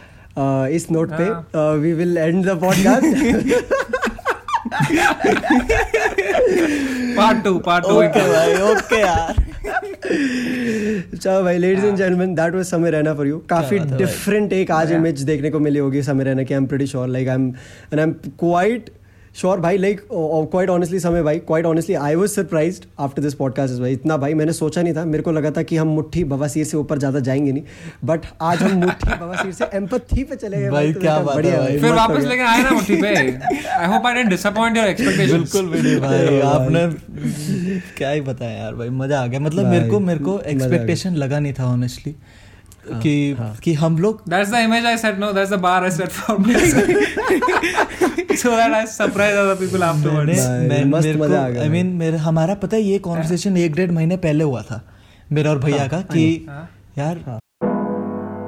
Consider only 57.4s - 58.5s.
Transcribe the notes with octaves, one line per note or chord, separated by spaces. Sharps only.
G1 G2 F3 G#3 B3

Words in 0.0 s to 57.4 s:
इस नोट पे. We will end the podcast part 2 part 2 okay भाई ओके यार चलो भाई ladies and gentleman that was Samay Raina for you काफ़ी। डिफरेंट एक आज इमेज देखने को मिली होगी समय रहना की I am pretty sure like I am and I am quite sure भाई लाइक क्वाइट ऑनेस्टली समय भाई quite honestly I was surprised after this podcast भाई इतना भाई मैंने सोचा नहीं था मेरे को लगा था कि हम मुट्ठी बवासीर से ऊपर ज़्यादा जाएँगे नहीं बट आज हम मुट्ठी बवासीर से एम्पैथी पे चले गए भाई, तो क्या बात है बढ़िया भाई। फिर वापस। लेकर आए ना मुट्ठी पे I hope I didn't disappoint your expectations बिल्कुल भी नहीं भाई। आपने क्या ही बताया यार भाई मज़ा आ गया मतलब मेरे को मेरे को। एक्सपेक्टेशन लगा नहीं था ऑनेस्टली कि कि हम लोग That's the image I set. No, that's the bar I set for myself. so that I surprise other people afterwards. भाई, मैं मस्त मज़ा आ गया आई मीन मेरे हमारा पता है ये कॉन्वर्सेशन एक डेढ़ महीने पहले हुआ था मेरा और भैया का कि हाँ। यार